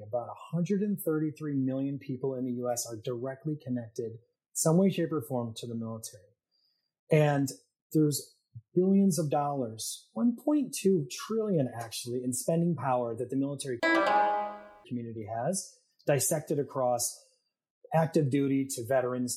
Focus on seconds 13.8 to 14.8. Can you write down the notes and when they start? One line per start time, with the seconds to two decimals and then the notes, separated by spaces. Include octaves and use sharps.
13.83 E4
13.95 G3
14.06 G#3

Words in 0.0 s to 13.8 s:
About 133 million people in the US are directly connected, some way, shape, or form, to the military. And there's billions of dollars, 1.2 trillion actually, in spending power that the military